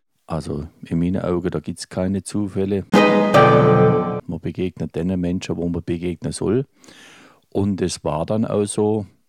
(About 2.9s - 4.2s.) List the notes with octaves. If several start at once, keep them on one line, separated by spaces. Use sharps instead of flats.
G#3 D#4 B4 D#5
B1 F2 D3 F3 D5 G5